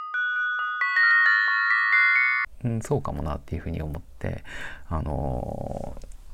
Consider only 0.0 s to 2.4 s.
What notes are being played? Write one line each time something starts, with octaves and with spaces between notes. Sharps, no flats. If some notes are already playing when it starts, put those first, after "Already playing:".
Already playing: D#6
F#6
F#6
D#6
C#6 B6
A#6
F6
A#6
F6 A6
C#6
D6 B6
F#6 C7
F#6 C#7